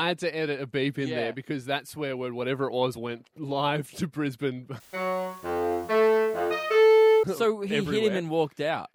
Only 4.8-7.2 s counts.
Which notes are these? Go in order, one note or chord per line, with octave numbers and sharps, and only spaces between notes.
F#3
F2
A3
F2
D#5
A4